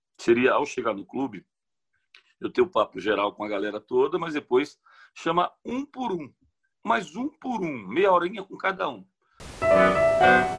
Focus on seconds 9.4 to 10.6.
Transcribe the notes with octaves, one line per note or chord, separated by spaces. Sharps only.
E5
F#2 E3 B3 D5
E5
F#3 B3 D4 F#4 C5 F#5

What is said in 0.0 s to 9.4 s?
seria, ao chegar no clube, eu ter o papo geral com a galera toda, mas depois chamar um por um, mais um por um, meia horinha com cada um.